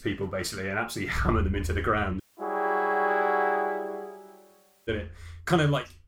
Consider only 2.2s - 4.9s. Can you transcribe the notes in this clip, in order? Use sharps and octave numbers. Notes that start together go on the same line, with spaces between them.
F#3 G3 E4 F#4 G#4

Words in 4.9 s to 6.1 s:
And it kind of like